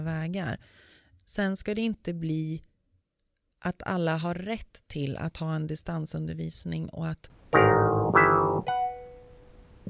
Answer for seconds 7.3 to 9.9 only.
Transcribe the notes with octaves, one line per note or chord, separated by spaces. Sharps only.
A1 G#2 D#3 D4 A#4
G1 D#3 E3 E5
B4 F#5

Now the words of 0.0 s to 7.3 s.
vägar. Sen ska det inte bli att alla har rätt till att ha en distansundervisning och att